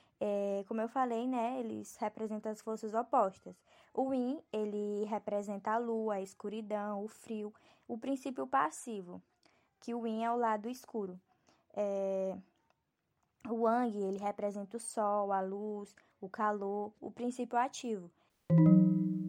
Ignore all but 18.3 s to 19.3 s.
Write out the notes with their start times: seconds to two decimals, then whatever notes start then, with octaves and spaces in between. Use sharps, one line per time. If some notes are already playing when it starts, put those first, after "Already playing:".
18.50 E3
18.58 D#4
18.66 F#3